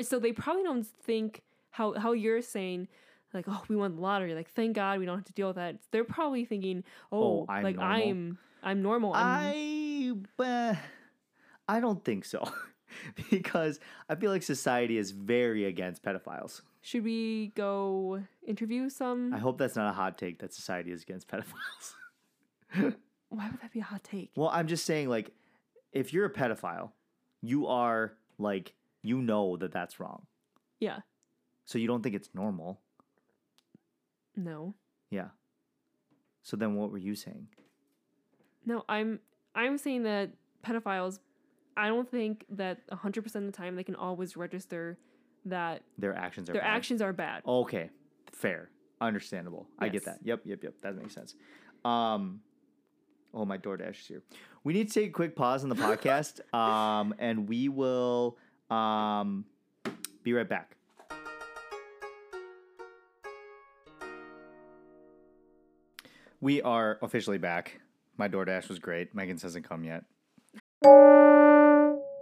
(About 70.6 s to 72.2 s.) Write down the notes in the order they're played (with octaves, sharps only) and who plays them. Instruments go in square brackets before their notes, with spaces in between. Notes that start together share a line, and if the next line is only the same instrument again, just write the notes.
[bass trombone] D4 [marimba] C#5 G#5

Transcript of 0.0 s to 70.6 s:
so they probably don't think how how you're saying like oh we won the lottery like thank God we don't have to deal with that. They're probably thinking oh, Oh, I'm like normal. I'm I'm normal. I'm, I uh, I don't think so. because I feel like society is very against pedophiles. should we go interview some? I hope that's not a hot take that society is against pedophiles. Why would that be a hot take? Well, I'm just saying, like, if you're a pedophile, you are like, you know that that's wrong. Yeah. So you don't think it's normal. No. Yeah. So then what were you saying? No, I'm I'm saying that pedophiles I don't think that 100% of the time they can always register that Their actions are their bad. actions are bad. Okay. Fair. Understandable. I get that. Yep, yep, yep. That makes sense. Um Oh, my DoorDash is here. We need to take a quick pause in the podcast. um, and we will um be right back. We are officially back. My DoorDash was great. Megan's hasn't come yet.